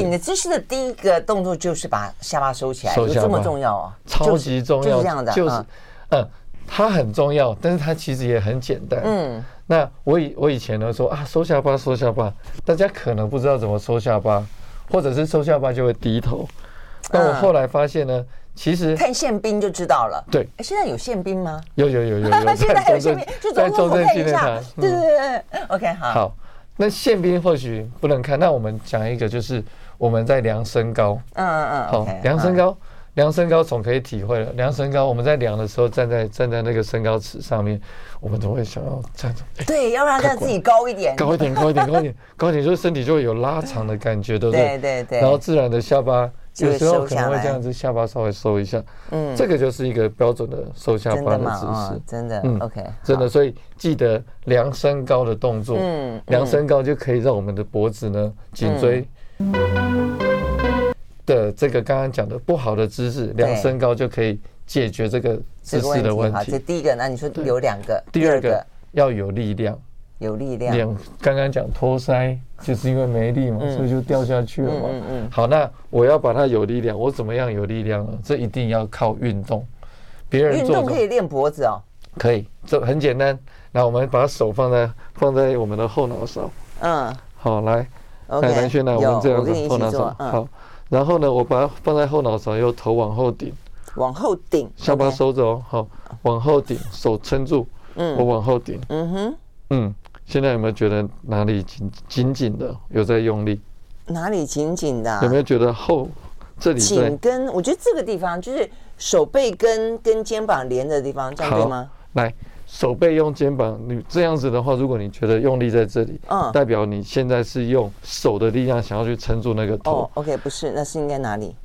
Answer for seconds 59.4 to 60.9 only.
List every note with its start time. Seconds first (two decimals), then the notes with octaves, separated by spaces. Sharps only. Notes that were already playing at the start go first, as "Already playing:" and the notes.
Already playing: G3
59.53 F#2 B4
59.76 B3 B4
59.99 D3
60.20 G3 C5
60.43 C2
60.59 C5
60.64 B3 B4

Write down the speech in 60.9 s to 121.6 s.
的这个刚刚讲的不好的姿势，量身高就可以解决这个姿势的问题。这第一个，那你说有两个，第二个。要有力量。有力量。两刚刚讲托腮，就是因为没力嘛，所以就掉下去了嘛。嗯嗯。好，那我要把它有力量，我怎么样有力量呢？这一定要靠运动。别人运动可以练脖子哦。可以，这很简单。那我们把手放在放在我们的后脑勺。嗯。好，来，来南轩来，我们这样子后脑勺。好。然后呢，我把它放在后脑勺，又头往后顶。往后顶。下巴收着哦。好，往后顶，手撑住。嗯。我往后顶。嗯哼。嗯。现在有没有觉得哪里紧紧紧的？有在用力？哪里紧紧的？有没有觉得后这里紧跟，我觉得这个地方就是手背跟跟肩膀连的地方，这样对吗？来，手背用肩膀，你这样子的话，如果你觉得用力在这里，嗯，代表你现在是用手的力量想要去撑住那个头。哦，OK，不是，那是应该哪里？